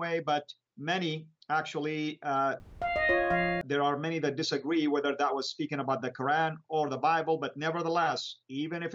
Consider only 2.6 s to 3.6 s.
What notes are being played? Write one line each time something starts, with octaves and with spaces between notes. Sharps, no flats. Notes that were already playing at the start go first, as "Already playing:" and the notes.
F5
D#5
F4 C#5
F3 F5